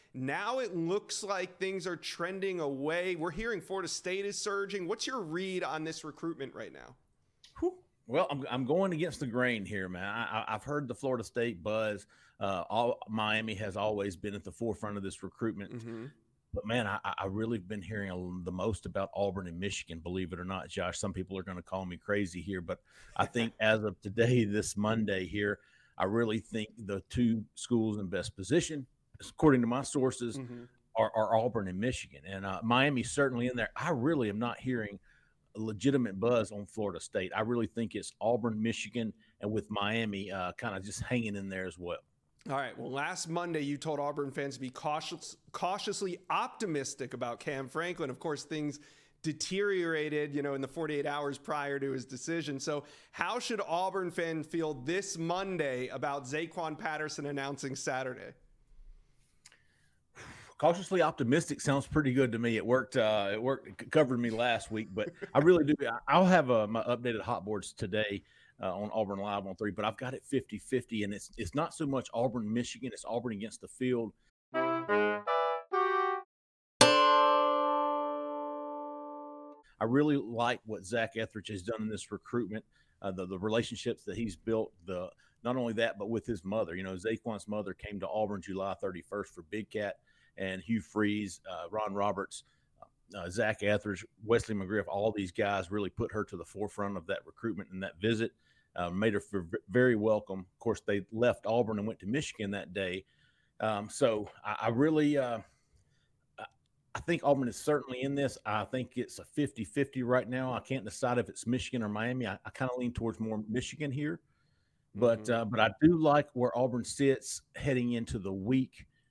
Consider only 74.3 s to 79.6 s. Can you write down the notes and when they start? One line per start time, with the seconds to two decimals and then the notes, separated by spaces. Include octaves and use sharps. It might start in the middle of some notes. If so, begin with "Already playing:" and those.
74.55 C3 E4
74.88 G#2 G#3
75.27 B4 D5 E5 G#5
75.73 F#4 G4
76.81 D4 A4 C5